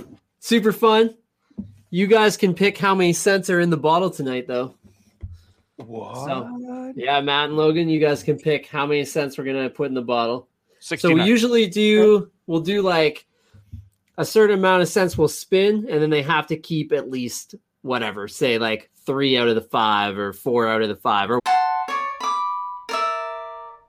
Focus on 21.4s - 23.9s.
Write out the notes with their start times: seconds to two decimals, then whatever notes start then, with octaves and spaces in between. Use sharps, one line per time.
21.46 F#5 A5 C6
21.88 C#5 D5
22.20 B5 D6
22.89 A#4 D5 E5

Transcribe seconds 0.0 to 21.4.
Super fun. You guys can pick how many scents are in the bottle tonight, though. What? Yeah, Matt and Logan, you guys can pick how many scents we're gonna put in the bottle. So we usually do we'll do like a certain amount of scents we'll spin and then they have to keep at least whatever, say like three out of the five or four out of the five or